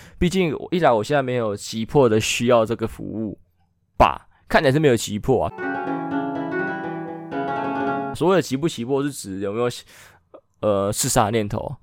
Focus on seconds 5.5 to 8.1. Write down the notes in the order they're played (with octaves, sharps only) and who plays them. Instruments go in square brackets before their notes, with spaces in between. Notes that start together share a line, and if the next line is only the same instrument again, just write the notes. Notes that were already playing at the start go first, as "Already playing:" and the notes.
Already playing: [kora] G3 A4
C#3 F#4 G4
C#4
E3 C#4
C#3 D4
E3 E4
F#4
G3
E4
E3
E3
C#3 B3
C#4
A3
C#4
C#3 D4
C#4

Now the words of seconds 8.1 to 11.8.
所谓的急不急迫，是指有没有呃自杀念头？